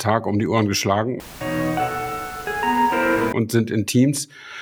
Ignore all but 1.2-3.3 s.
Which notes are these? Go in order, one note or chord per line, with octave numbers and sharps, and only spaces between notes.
E2 B2 D#4 C#5
A4 F#5
G#4
B3 A#5
B3 E4 A4 A#4 C5
A#2 G#3 B4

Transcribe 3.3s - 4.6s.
und sind in Teams.